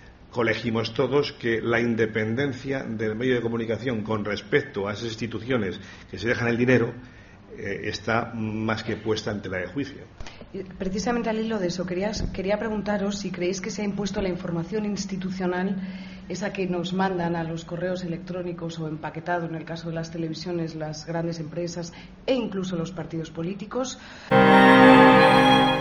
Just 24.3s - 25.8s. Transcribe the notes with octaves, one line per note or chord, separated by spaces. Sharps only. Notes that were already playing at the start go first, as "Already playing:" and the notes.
Already playing: C3 D#3 G3 C4
A#5
A5
G#5